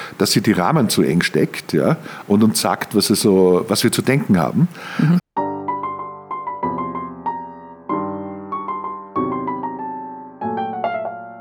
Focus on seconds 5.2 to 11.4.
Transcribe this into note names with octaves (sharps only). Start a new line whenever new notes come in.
G2 D3 G3 A#5
B5
C6
C6
C6
B5
E2 C3 F3 B5
C6
C6
A#5
G2 D#3 G3 C6
C#6
C6
C6
E2 C3 D#3 F#3 C#6
C6
B5
A#5
A5
A#2 F#3 A3 G#5
G5
F#5
F5
E5
F5